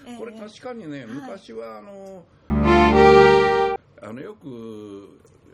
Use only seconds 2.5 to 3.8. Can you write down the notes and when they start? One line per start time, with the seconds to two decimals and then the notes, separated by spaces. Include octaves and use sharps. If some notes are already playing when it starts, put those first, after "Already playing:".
Already playing: D2 D3 G3
2.65 F4 A4
2.95 G4 A#4